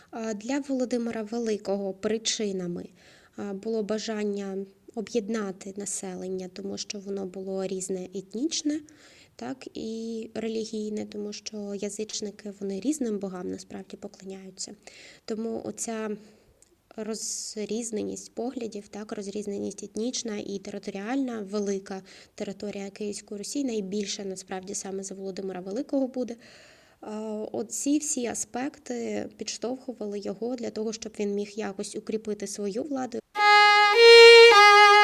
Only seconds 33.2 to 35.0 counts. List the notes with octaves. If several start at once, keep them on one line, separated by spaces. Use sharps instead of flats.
G#4
A#4
G#4